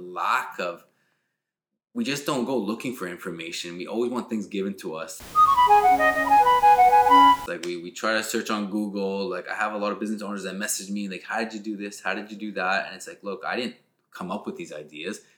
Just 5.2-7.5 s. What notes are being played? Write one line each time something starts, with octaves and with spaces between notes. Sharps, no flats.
D#6
C#6
B5
G#4 G#5
F#5
C#4
D#5
C#4 D#5
B5
G#5
B4
B5
B4 G#5
F#5
B4
G#5
G#5
C#4 B5